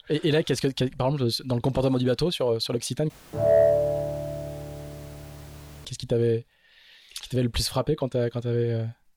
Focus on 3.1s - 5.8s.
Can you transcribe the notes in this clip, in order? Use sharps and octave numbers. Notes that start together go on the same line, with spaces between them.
D2 A2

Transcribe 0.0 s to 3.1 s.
Et, et là, qu'est-ce que, par exemple, dans le comportement du bateau sur, sur l'Occitane,